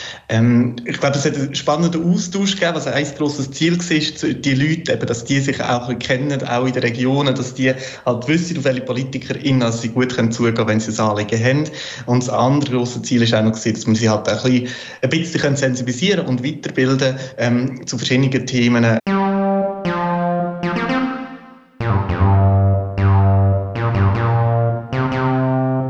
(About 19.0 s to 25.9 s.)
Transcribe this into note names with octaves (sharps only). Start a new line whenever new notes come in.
G3
F3
F3
A#3
C4
A#2
G2
F2
G2
G2
A#2
G2
A#2
C3
C3